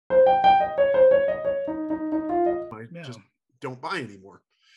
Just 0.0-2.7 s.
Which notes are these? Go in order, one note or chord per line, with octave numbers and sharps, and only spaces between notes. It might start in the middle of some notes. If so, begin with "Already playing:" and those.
C5
G5
G5
D#5
C#5
C5
C#5
D#5
C#5
D#4
D#4
D#4
F4
D#5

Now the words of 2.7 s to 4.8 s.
I Yeah. just don't buy anymore.